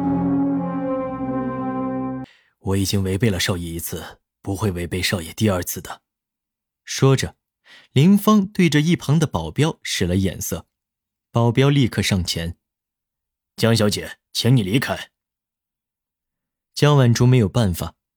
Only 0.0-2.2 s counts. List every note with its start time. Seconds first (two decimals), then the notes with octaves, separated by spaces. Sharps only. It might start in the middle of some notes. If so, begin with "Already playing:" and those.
Already playing: F2 C3 C#4
0.49 C4
0.86 C2 C3
1.23 C4